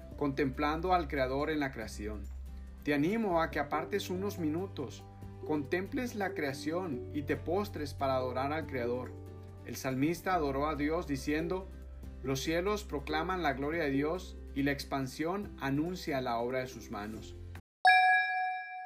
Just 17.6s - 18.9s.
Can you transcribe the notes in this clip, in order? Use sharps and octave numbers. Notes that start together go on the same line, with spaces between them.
F#5 G#6 D7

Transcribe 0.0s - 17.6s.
contemplando al Creador en la creación. Te animo a que apartes unos minutos, contemples la creación y te postres para adorar al Creador. El salmista adoró a Dios diciendo, los cielos proclaman la gloria de Dios y la expansión anuncia la obra de sus manos.